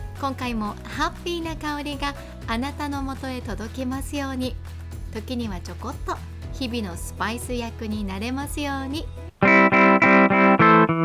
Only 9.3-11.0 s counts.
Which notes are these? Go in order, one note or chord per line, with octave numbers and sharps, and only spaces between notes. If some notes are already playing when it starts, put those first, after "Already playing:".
G3 C4 E4
G3 C4 E4
G3 C4 E4
G3 C4 E4
E3 A3 E4 A4 C5
E3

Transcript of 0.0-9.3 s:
今回もハッピーな香りがあなたのもとへ届きますように。時にはちょこっと日々のスパイス役になれますように。